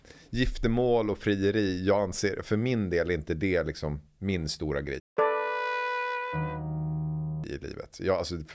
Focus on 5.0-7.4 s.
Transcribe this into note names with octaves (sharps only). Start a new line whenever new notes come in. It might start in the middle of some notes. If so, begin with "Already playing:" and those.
A4 B4 D5
D#2 D#3 F#3